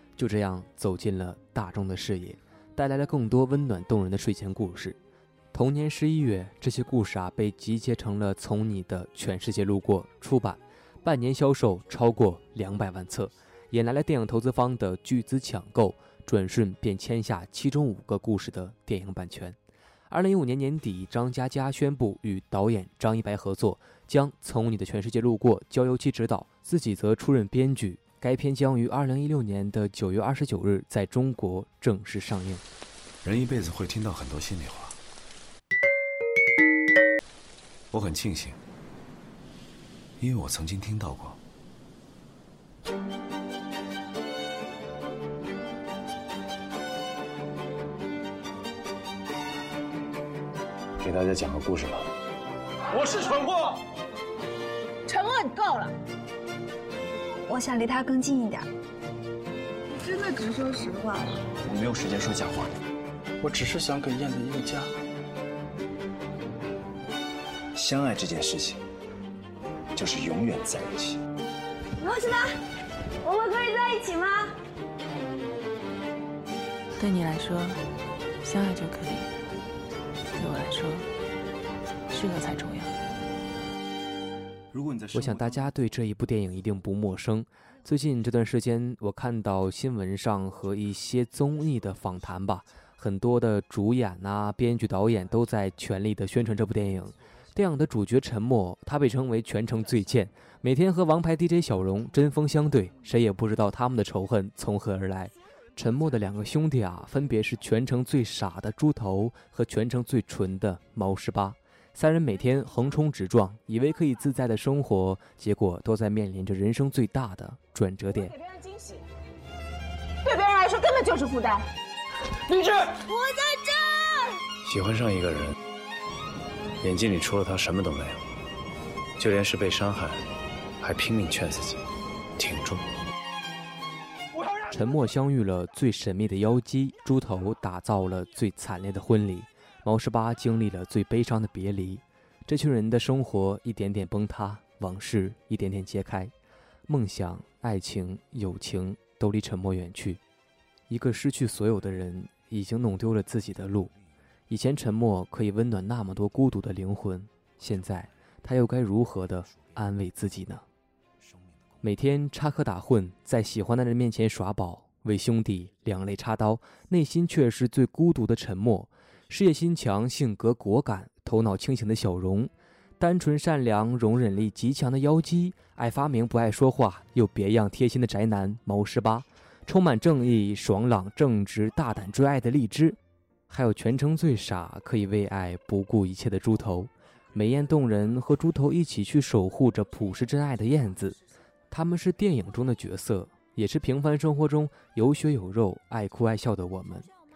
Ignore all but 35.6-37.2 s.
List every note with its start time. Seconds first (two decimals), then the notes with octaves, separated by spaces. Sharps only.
35.71 B6
35.83 C#5 C7
36.21 A#4
36.36 C#7
36.47 C7
36.58 D#4 B6
36.88 B6
36.96 C#5 A#6